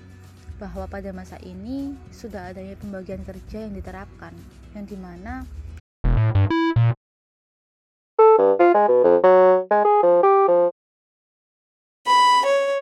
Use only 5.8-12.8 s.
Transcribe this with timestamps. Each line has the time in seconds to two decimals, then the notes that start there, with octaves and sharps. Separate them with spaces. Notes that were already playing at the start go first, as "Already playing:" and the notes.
6.04 E1
6.17 A2
6.35 G2
6.50 E4
6.76 A#2
8.18 A4
8.38 G2
8.59 F4
8.74 G#3
8.88 B2
9.04 F2
9.24 F#3
9.71 G#3
9.85 G#4
10.03 F3
10.23 G4
10.48 F3
12.06 B5
12.47 C#5